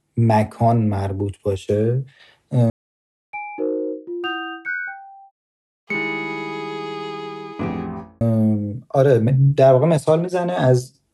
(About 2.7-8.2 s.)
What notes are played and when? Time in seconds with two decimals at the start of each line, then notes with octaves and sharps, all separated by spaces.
3.33 G#5 D7
3.58 D#4 F#4 A#4 C5
4.07 F4
4.23 E4 F#5 D#6 G6 F7
4.65 F#6 G6 C#7
4.87 G5
5.90 D#3 G3 G#3 E4 G#4 C#7
7.59 A1 F2 D4 F#4 G4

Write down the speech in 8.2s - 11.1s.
آره در واقع مثال می‌زنه از